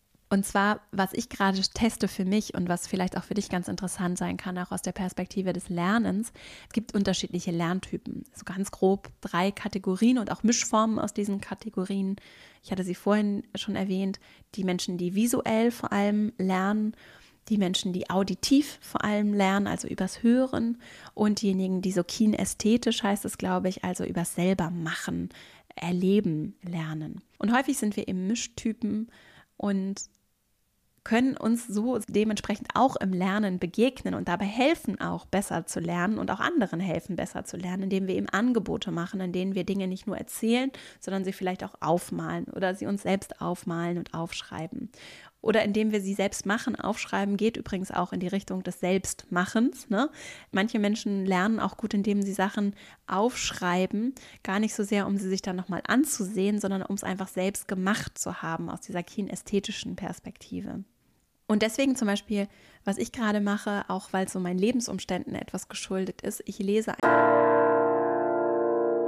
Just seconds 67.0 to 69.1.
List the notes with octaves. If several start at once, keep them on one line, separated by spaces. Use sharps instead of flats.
A#2 D3 E4 F4